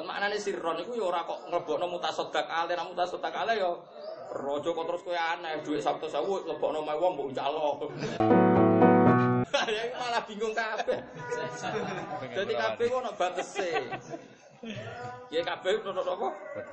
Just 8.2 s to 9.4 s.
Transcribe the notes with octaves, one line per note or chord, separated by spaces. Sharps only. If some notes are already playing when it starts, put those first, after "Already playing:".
Already playing: A2 F#5
F#3 B3
A2
F#3 B3
B2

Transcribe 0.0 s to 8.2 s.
Maknane sirron iku ya ora kok nglebokno mutasodak ale, nek mutasodak ale ya rojo kok terus kowe aneh dhuwit Sabtu sewu lebokno mae wong mbok calo.